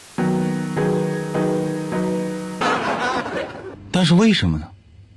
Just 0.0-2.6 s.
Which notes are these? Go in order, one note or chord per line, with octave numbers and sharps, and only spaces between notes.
D#3 F#3 B3
D#3 F#3 D#4 G#4 B4
D#3 F#3 D#4 G#4 B4
F#3 D#4 B4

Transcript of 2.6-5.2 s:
但是为什么呢？